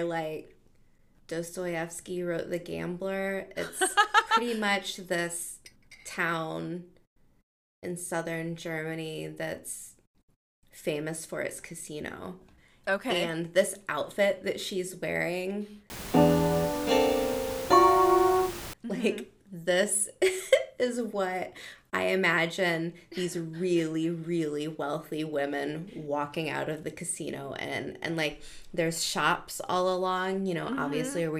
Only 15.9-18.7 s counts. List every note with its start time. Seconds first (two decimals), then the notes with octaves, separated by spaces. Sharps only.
16.14 E2 B3 D4
16.87 A#3 C4 A4
17.70 F4 F#4 D5 A#5 C#6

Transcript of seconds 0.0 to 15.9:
like Dostoevsky wrote The Gambler. It's pretty much this town in southern Germany that's famous for its casino. Okay. And this outfit that she's wearing,